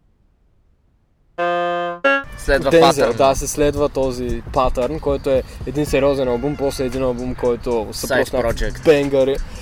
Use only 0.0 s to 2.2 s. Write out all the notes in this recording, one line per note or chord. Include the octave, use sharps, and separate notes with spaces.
F3
C#4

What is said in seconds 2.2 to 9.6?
Следва Дензел, патърн. да, се следва този патърн, който е един сериозен албум, после един албум, който са Side просто project. бенгари.